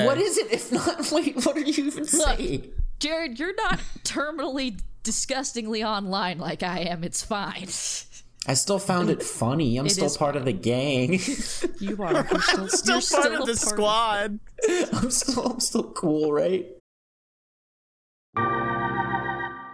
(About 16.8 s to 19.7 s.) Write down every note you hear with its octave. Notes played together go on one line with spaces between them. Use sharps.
C2 A#2 F4 G5 A#5 D6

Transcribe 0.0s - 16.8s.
what is it? If not, wait, what are you even saying? Jared, you're not terminally disgustingly online like I am. It's fine. I still found it funny. I'm It still is part of the gang. You are. You're still, Still you're part still of the part squad. I'm still I'm still cool, right?